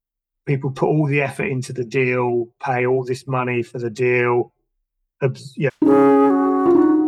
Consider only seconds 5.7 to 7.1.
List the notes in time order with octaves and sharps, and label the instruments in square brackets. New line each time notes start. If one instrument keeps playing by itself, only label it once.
[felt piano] D#4
[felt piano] C#4 [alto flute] G#4
[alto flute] F#4
[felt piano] F4
[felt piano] D#4 [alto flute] F#4